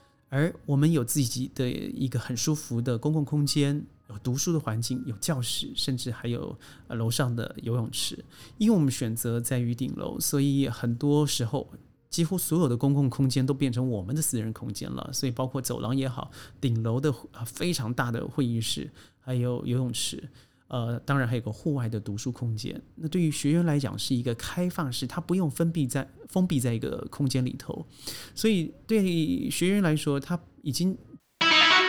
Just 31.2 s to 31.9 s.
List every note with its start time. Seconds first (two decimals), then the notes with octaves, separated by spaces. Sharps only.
31.42 E4
31.51 D#4
31.61 E4
31.70 F#4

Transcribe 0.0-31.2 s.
而我们有自己的一个很舒服的公共空间，有读书的环境，有教室，甚至还有楼上的游泳池。因为我们选择在于顶楼，所以很多时候。几乎所有的公共空间都变成我们的私人空间了，所以包括走廊也好，顶楼的非常大的会议室，还有游泳池，呃，当然还有个户外的读书空间。那对于学员来讲是一个开放式，他不用封闭在封闭在一个空间里头，所以对学员来说，他已经